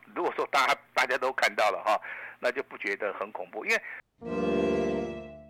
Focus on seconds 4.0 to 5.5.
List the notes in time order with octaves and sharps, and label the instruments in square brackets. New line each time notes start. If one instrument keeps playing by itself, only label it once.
[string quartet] D2 E5 [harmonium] G2 F3 [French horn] A#3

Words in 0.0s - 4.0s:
如果说大家大家都看到了哈，那就不觉得很恐怖，因为